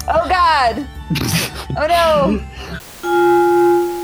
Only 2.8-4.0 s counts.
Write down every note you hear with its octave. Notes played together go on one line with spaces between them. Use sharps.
F4 G#5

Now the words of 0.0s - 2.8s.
Oh God. oh no.